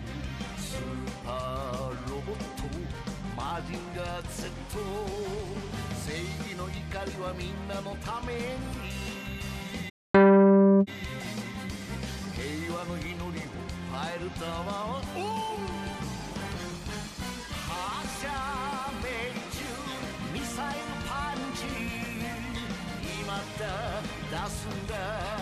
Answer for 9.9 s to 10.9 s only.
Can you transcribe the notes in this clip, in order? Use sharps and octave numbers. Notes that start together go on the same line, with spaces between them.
G3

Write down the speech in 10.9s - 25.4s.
平和の祈りを変える。タワーはオン発射命中ミサイルパンチ。今だ出すんだ。